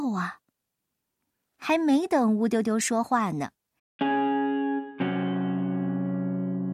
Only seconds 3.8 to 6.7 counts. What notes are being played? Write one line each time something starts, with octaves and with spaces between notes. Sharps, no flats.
C#4 G#4
C3 F#3 C#4 F#4